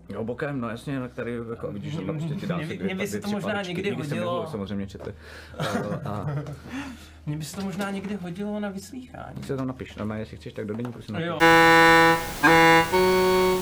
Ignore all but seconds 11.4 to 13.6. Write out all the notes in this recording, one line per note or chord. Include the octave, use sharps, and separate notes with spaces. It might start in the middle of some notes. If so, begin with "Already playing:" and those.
Already playing: E3
D3
E3
F#3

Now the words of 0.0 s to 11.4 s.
Jo, bokem, no jasně, na který jako vidíš, že prostě ti dám Mě by- se to možná paličky. někdy Nikdy hodilo. nebyl, samozřejmě četli. A, a Mně by se to možná někdy hodilo na vyslýchání. to tam napiš, normálně, jestli chceš, tak do denníku si napiš, Jo.